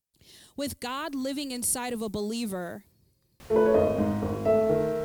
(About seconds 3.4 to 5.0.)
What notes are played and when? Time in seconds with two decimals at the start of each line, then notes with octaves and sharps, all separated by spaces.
3.50 A3
3.56 B4
3.65 C#5
3.74 G#1 D#5
3.98 G#2
4.22 G#1
4.45 A3 E5
4.69 D#3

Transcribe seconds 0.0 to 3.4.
With God living inside of a believer,